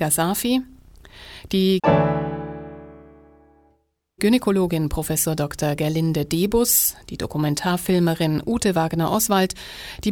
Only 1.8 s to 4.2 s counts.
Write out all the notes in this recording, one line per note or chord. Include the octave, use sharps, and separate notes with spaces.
D2 E3 E4 C#5 D5 A5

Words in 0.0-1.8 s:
Gasafi, die